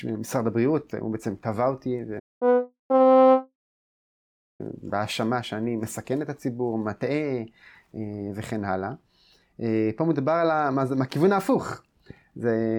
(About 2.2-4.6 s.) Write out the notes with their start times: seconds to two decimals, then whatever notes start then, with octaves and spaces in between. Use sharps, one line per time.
2.42 B3
2.91 C4